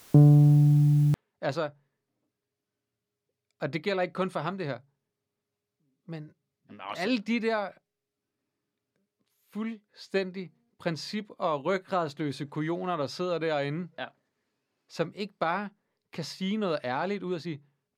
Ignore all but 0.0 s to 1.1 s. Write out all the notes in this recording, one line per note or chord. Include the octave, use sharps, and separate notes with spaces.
D3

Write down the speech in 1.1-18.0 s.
Altså, og det gælder ikke kun for ham, det her. Men Jamen, også, alle de der fuldstændig princip- og ryggradsløse kujoner, der sidder derinde, Ja. Som ikke bare kan sige noget ærligt ud og sige,